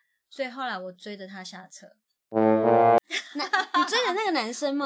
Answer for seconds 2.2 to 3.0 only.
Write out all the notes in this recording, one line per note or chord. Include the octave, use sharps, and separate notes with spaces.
A2
A#2